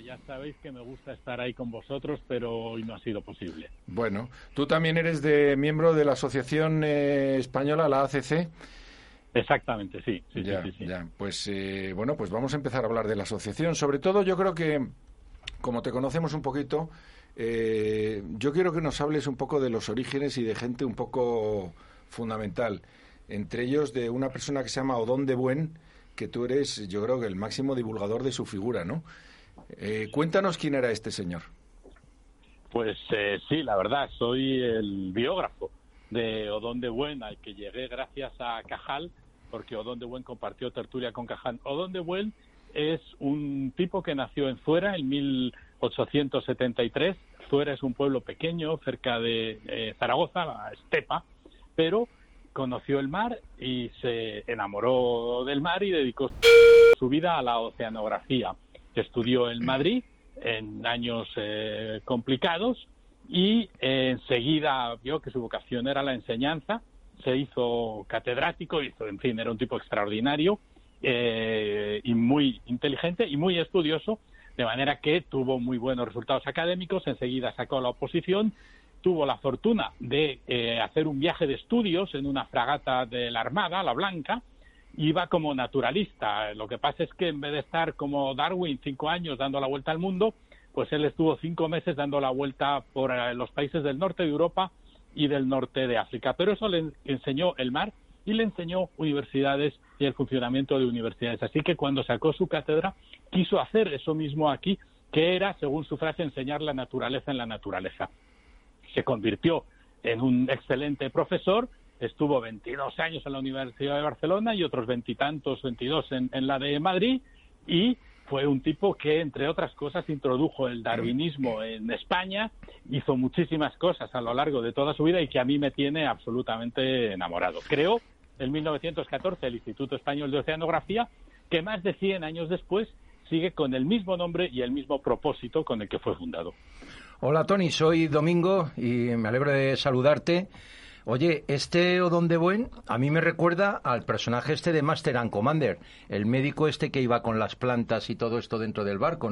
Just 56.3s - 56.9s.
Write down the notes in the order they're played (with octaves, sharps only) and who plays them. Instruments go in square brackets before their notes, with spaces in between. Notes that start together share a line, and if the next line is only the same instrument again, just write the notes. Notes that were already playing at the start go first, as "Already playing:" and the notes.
[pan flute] A#4